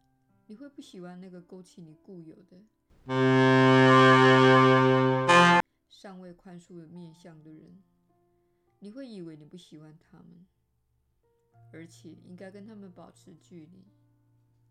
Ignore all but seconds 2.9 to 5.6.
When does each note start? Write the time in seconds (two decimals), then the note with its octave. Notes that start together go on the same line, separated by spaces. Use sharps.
3.08 C3
5.29 F3